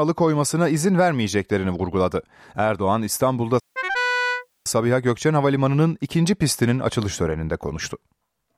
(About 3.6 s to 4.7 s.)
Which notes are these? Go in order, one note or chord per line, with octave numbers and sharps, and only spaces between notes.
C5
F#4
G5
B4